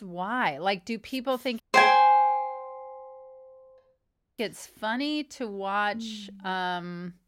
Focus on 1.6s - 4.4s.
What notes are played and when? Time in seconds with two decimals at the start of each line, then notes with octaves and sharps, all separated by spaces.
1.74 C5 G5 G#5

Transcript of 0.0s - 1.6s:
why? Like do people think